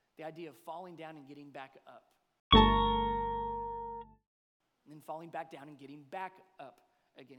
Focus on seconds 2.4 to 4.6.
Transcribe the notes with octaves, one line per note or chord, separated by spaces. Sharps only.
G1 A3 A#4 A5 C#6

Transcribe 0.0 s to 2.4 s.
the idea of falling down and getting back up,